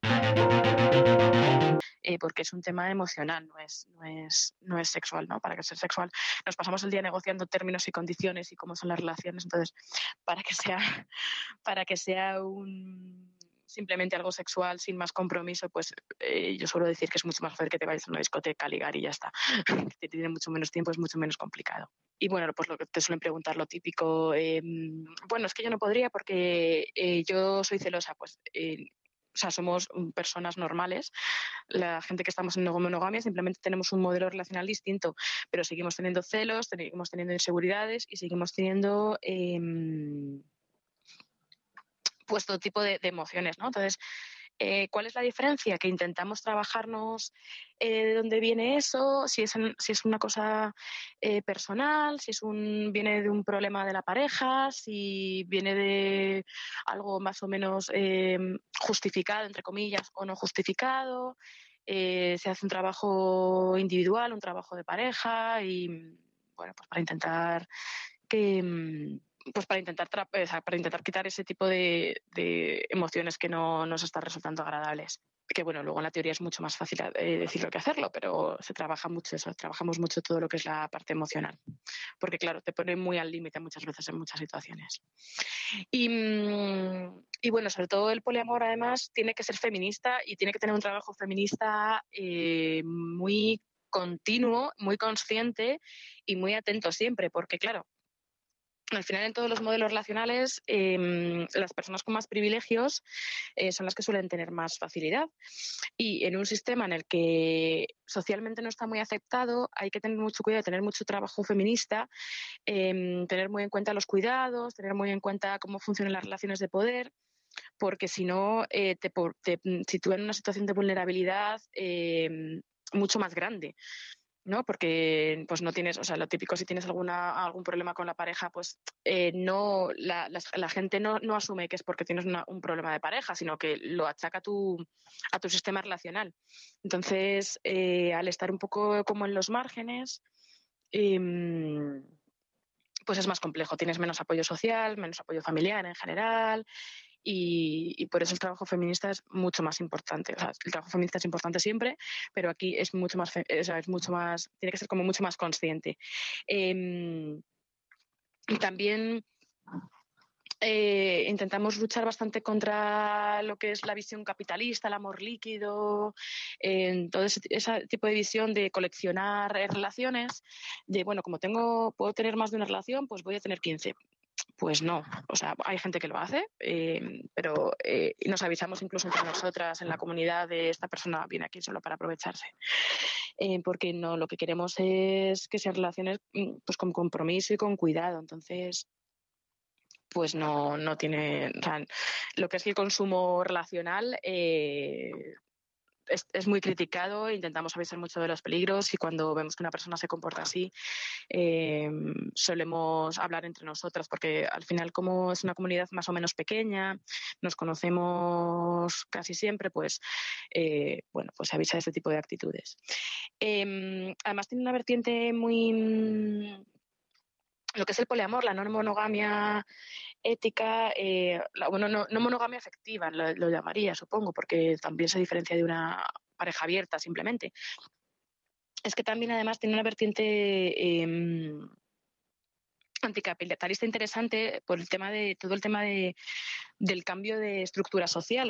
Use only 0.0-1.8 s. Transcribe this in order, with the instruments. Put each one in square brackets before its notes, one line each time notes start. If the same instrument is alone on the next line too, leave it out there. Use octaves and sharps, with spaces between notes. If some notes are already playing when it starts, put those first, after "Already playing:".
[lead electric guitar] A2
[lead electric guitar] A#2 [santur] C4
[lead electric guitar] A2
[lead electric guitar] A2 [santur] F4 A#4
[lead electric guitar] A#2
[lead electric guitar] A2 [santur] C4
[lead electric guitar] A#2
[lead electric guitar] C3 [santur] F4 A#4
[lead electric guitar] A#2
[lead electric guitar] A2 [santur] A#3
[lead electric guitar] A#2
D3
[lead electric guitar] C3 [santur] D#4 G4
[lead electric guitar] D#3